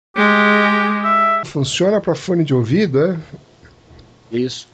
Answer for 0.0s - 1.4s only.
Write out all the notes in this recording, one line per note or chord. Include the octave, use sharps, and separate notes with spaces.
G#3 G4
E5